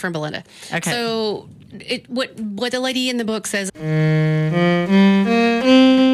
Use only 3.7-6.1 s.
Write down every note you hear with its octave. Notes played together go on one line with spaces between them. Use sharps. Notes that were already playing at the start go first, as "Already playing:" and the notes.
D#3
F3
G3
A#3
C4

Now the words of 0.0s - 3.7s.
friend Belinda. Okay. So it what what the lady in the book says,